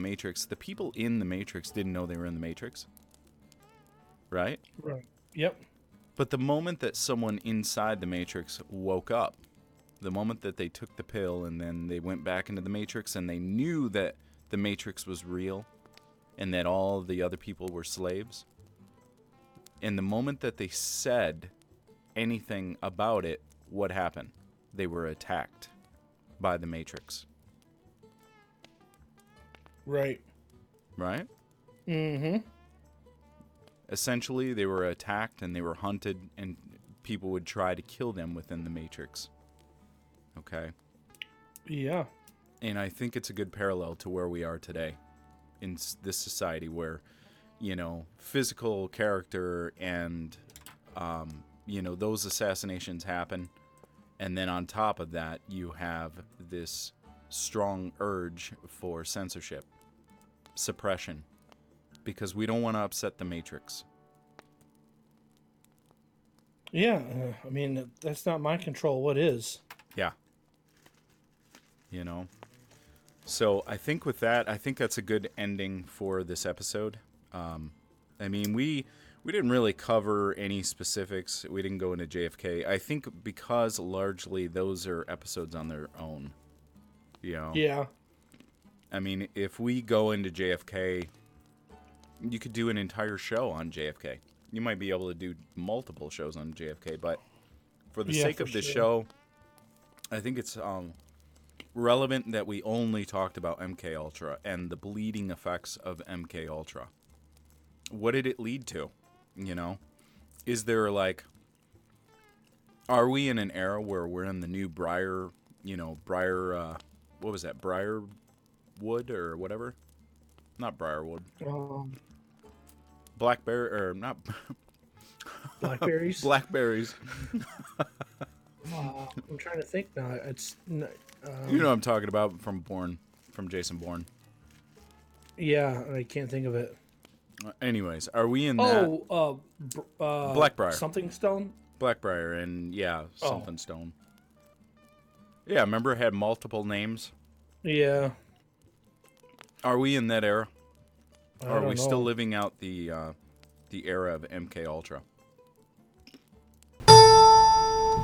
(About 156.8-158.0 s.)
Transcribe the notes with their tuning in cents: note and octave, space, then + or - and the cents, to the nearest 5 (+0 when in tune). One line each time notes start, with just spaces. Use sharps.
A4 +10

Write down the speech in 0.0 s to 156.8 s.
Matrix, the people in the Matrix didn't know they were in the Matrix, right? Right. Yep. But the moment that someone inside the Matrix woke up, the moment that they took the pill and then they went back into the Matrix and they knew that the Matrix was real and that all the other people were slaves, and the moment that they said anything about it, what happened? They were attacked by the Matrix, Right. right? Mm-hmm. Essentially, they were attacked and they were hunted, and people would try to kill them within the Matrix. Okay? Yeah. And I think it's a good parallel to where we are today in this society where, you know, physical character and, um, you know, those assassinations happen. And then on top of that, you have this strong urge for censorship, suppression, because we don't want to upset the Matrix. Yeah. uh, I mean, that's not my control. What is? Yeah. You know? So I think with that, I think that's a good ending for this episode. Um, I mean, we we didn't really cover any specifics. We didn't go into JFK. I think because largely those are episodes on their own. You know? Yeah. I mean, if we go into JFK, you could do an entire show on JFK. You might be able to do multiple shows on JFK, but for the Yeah, sake for of this sure. show, I think it's um, relevant that we only talked about MK Ultra and the bleeding effects of MK Ultra. What did it lead to? You know, is there like, are we in an era where we're in the new Briar, you know, Briar, uh, what was that, Briar Wood or whatever? Not Briarwood, Um, Blackberry or not blackberries. blackberries. Uh, I'm trying to think now. It's um, You know what I'm talking about from Bourne, from Jason Bourne. yeah. I can't think of it. Uh, Anyways, are we in that Oh, uh, br- uh, Blackbriar. Something stone. Blackbriar and yeah, Oh. something stone? Yeah, remember it had multiple names. Yeah. Are we in that era? I Or are we still living out the uh, the era of MK Ultra?